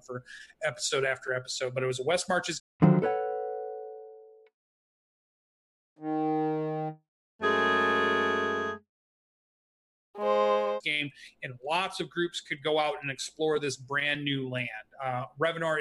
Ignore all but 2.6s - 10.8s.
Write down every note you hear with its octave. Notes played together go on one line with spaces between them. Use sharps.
D3 D#3 F3 F#3
A4 B4 C#5 F#5
D#3
F#2 G#3 A3 G#4
G#3 C5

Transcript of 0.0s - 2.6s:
for episode after episode. But it was a West Marches